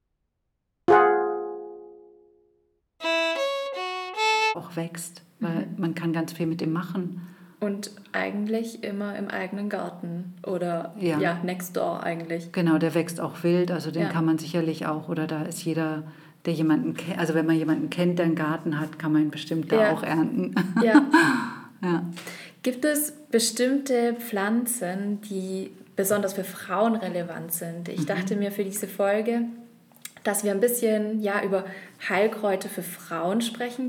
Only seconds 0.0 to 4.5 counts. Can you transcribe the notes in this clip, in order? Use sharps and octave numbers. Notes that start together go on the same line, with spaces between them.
F4 G#4 F#5
E4
C#5
F#4
A4